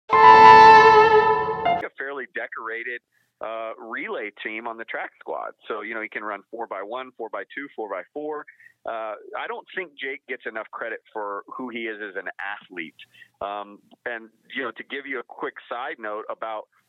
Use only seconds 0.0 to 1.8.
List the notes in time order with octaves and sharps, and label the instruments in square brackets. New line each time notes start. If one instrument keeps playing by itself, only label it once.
[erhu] A4 [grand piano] C6
[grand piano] B5
A5
B5
F5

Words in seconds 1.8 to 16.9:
a fairly decorated uh, relay team on the track squad. So you know he can run four by one, four by two, four by four uh, I don't think Jake gets enough credit for who he is as an athlete. Um, and you know, to give you a quick side note about